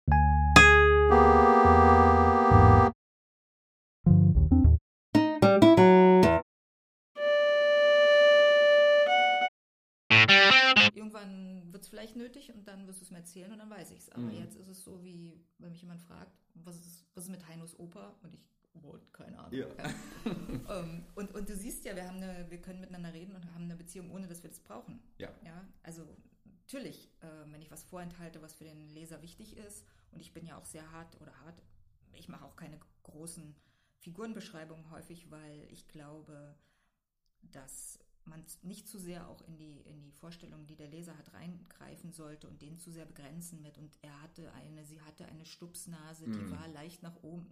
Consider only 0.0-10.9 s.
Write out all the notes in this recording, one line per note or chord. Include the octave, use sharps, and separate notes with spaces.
D2 G#5
G#4
A#3 B3 G4
E2
A1 E2 G#2
G2 D3 F3
A#1 D#2
E2 C4 D4
D#2 A2
D#4
G3
E4
F#3
E2
D5
F#5
A2
G3
C4
G#3 C5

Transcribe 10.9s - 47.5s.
Irgendwann wird es vielleicht nötig und dann wirst du es mir erzählen und dann weiß ich es. Aber mhm. jetzt ist es so, wie wenn mich jemand fragt, was ist, was ist mit Heinos Opa? Und ich, oh, keine Ahnung. Ja. um, ähm, und, und du siehst ja, wir, haben eine, wir können miteinander reden und haben eine Beziehung, ohne dass wir das brauchen. Ja. ja? Also natürlich, äh, wenn ich was vorenthalte, was für den Leser wichtig ist, und ich bin ja auch sehr hart oder hart, ich mache auch keine großen Figurenbeschreibung häufig, weil ich glaube, dass man nicht zu sehr auch in die, in die Vorstellung, die der Leser hat, reingreifen sollte und den zu sehr begrenzen mit. Und er hatte eine, sie hatte eine Stupsnase, die mm. war leicht nach oben.